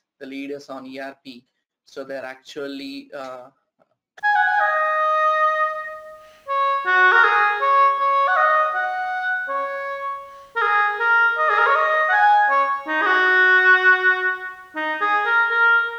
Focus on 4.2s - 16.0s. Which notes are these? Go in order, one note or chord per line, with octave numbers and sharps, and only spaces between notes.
G#5
F#5
G#5
D#5
C#5
F#4
A#4
G#4
C#5
C#5
F#5
D#5
F#5
C#5
A#4
G#4
A#4
D#5
G#4
A#4
C#5
D#5
F#5
G#5
C#5
D#4
G#4
F#4
D#4
G#4
A#4
A#4